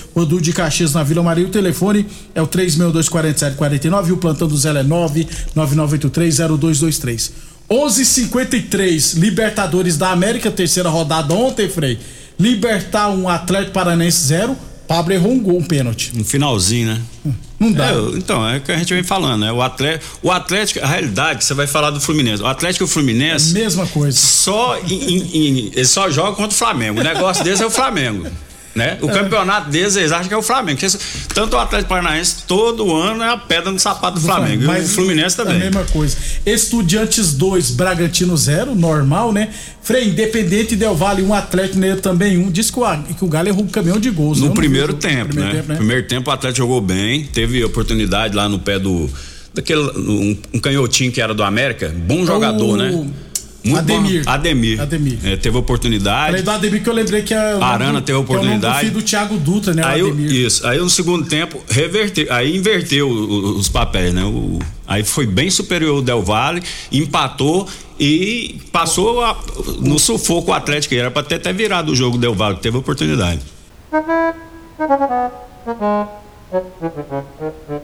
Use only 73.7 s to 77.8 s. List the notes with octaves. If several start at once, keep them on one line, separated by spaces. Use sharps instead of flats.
D#4
E4
D#4
C#4
C#4
B3
A#3
G#3
F#3
E3
D3
C#3
D#3
D3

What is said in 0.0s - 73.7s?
Rodu de Caxias na Vila Maria. O telefone é o 3624749 e o plantão do Zé é 999830223. 11:53 Libertadores da América, terceira rodada ontem, Frei. Libertar um Atlético Paranense 0. Pablo errou um gol, um pênalti. No finalzinho, né? Não dá. É, então, é o que a gente vem falando, né? O Atlético, o Atlético, a realidade, você vai falar do Fluminense. O Atlético e o Fluminense. Mesma coisa. Só em, em- em- só jogam contra o Flamengo. O negócio deles é o Flamengo. Né? O campeonato deles, eles acham que é o Flamengo. Tanto o Atlético Paranaense, todo ano é a pedra no sapato do Flamengo. e o Fluminense É a também. mesma coisa. Estudiantes 2, Bragantino 0, normal, né? Frei, Independente Del Vale, um Atlético Mineiro também um. Diz que o, que o Galo errou um caminhão de gols. No vi primeiro o tempo, Primeiro né? tempo, né? Primeiro tempo o Atlético jogou bem, teve oportunidade lá no pé do. Daquele. Um, um canhotinho que era do América, bom jogador, né? Muito Ademir. Bom. Ademir. Ademir. É, teve oportunidade. Falei do Ademir que eu lembrei que é. o nome Arana do- teve é oportunidade. do filho do Thiago Dutra, né? Aí, Ademir. isso, aí no segundo tempo reverteu, aí inverteu o- os papéis, né? O- aí foi bem superior o Del Valle, empatou e passou a- no sufoco o Atlético, era pra ter até virado o jogo Del Valle, teve oportunidade.